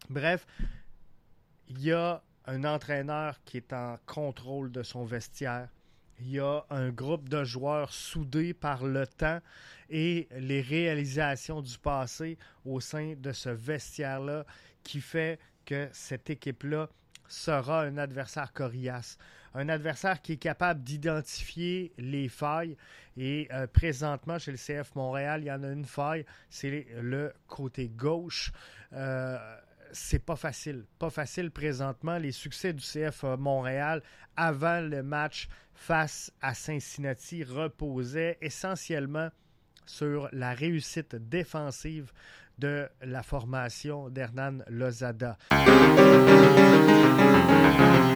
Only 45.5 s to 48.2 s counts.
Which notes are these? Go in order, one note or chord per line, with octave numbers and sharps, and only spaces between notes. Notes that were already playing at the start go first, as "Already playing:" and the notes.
C#2
C#3 G#3 C4 G4
D#3
G3 C4 G4 C#5
C3
D#3 G3 C#4 G4
C#3
G3 C#4
D#3
G#3 D#4
C3
G3 C#4 G#4
F2
D#3 G#3 C#4
C#2
C#3 F3 G#3
C3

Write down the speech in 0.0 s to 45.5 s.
Bref, il y a un entraîneur qui est en contrôle de son vestiaire. Il y a un groupe de joueurs soudés par le temps et les réalisations du passé au sein de ce vestiaire-là qui fait que cette équipe-là sera un adversaire coriace, un adversaire qui est capable d'identifier les failles. Et euh, présentement, chez le CF Montréal, il y en a une faille, c'est le côté gauche. Euh, c'est pas facile. Pas facile présentement. Les succès du CF Montréal avant le match face à Cincinnati reposaient essentiellement sur la réussite défensive de la formation d'Hernan Lozada.